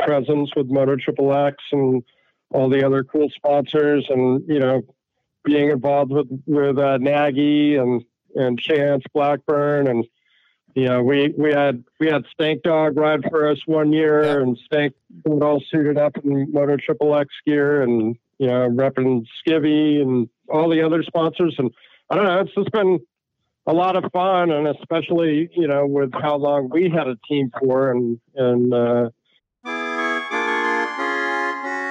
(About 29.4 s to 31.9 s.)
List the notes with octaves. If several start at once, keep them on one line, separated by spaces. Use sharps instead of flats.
B3 E4 G#4 D6
C#6
A#3 D4 F4 G#4 D6
C#6
C6
C#4 F4 G#4
C#4 F#4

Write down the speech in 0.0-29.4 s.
presence with Moto Triple X and all the other cool sponsors and, you know, being involved with with uh, Nagy and and Chance Blackburn and you know, we we had we had Stank Dog ride for us one year, Yeah. and Stank was all suited up in Moto Triple X gear, and you know, repping Skivvy and all the other sponsors. And I don't know, it's just been a lot of fun, and especially you know with how long we had a team for, and and uh,